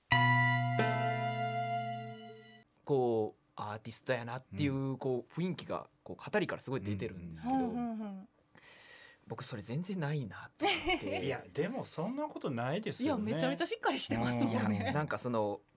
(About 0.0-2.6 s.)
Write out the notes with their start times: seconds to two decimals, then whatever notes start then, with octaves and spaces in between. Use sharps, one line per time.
0.12 B2 F5 B5
0.79 A3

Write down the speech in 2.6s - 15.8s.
こうアーティストやなっていうこう雰囲気がこう語りからすごい出てるんですけど、僕それ全然ないなって思って。いやでもそんなことないですよね。いやめちゃめちゃしっかりしてますよねなんかその